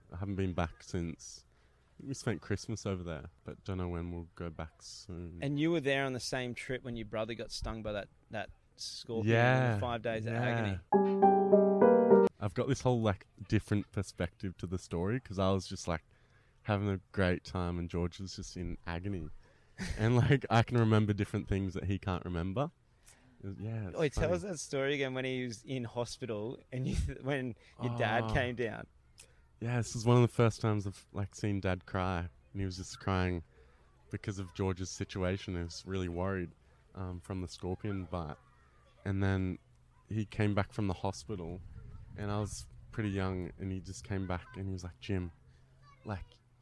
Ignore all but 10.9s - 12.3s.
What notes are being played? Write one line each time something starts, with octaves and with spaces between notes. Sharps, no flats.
G3 G#5
G3 G5
G3 D#5
A#3 B4
G3 A#4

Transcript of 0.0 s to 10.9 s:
I haven't been back since we spent Christmas over there, but don't know when we'll go back soon. And you were there on the same trip when your brother got stung by that that scorpion. yeah, five days of yeah. agony.